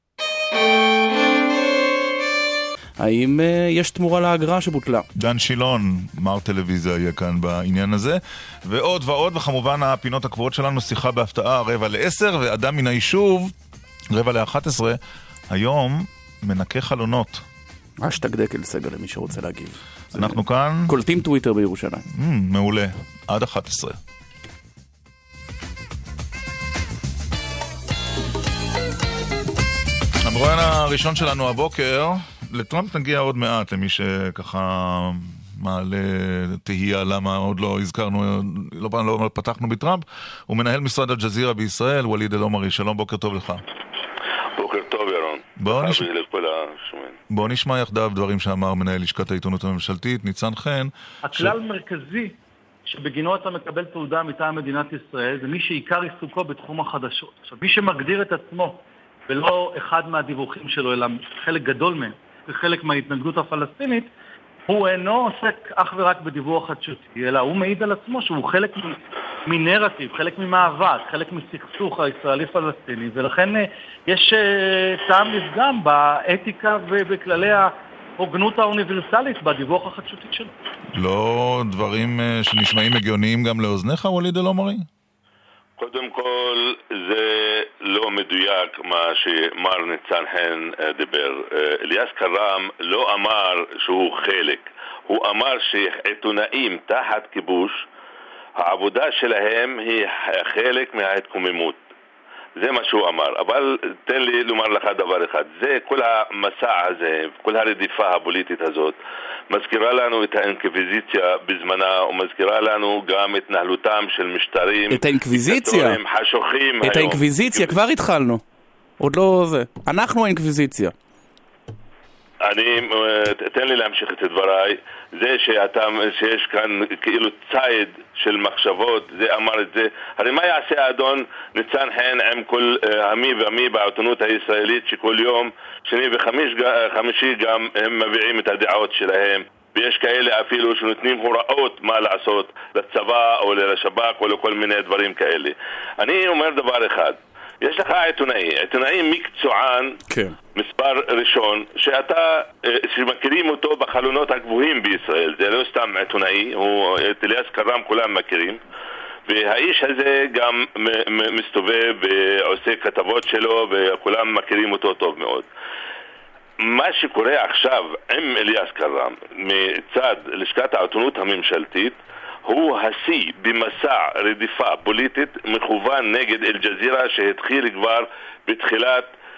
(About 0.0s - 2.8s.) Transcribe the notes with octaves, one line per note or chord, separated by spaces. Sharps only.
D#5
A3 G5
C4 D4
C5 C#5
D5